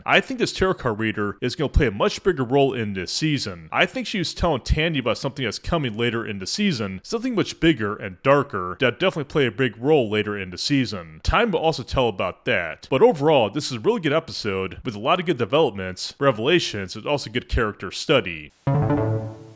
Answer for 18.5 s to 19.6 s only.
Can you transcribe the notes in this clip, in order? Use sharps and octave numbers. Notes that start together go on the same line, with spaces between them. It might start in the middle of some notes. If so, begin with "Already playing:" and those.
C#3
D3
A2
D3
A2